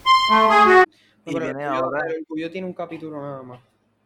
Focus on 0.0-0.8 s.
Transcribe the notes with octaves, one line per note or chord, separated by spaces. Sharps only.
C6
A3
G#4
F#4